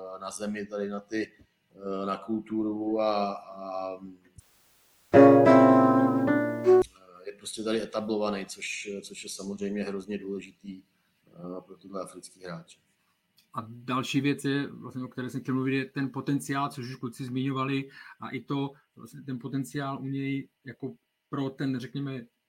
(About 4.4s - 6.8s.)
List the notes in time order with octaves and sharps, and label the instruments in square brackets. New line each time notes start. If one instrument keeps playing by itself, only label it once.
[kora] A#2 C#3 G#4 [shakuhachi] C#4
[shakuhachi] C4 [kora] E4
[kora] D4
[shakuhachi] F#4